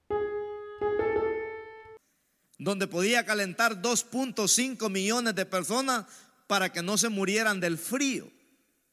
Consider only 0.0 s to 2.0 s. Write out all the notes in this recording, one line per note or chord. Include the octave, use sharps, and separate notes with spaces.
G#4
G#4
A4
A4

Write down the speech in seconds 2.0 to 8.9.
donde podía calentar 2.5 millones de personas para que no se murieran del frío,